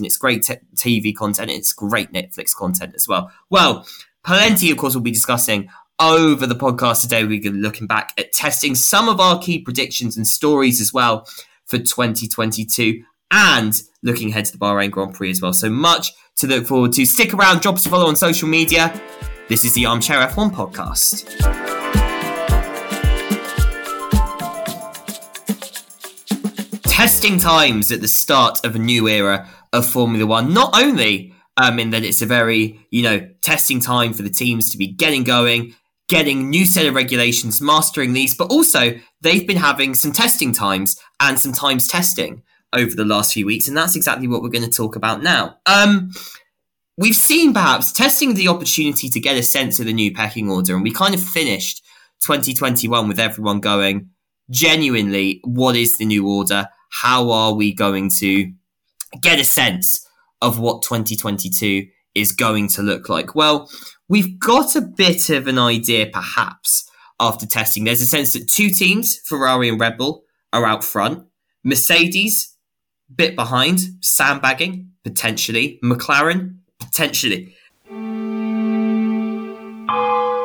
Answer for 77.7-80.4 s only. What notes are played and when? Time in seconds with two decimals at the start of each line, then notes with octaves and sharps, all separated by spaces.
77.85 A3 G4
79.89 B4 G#5 C6 D6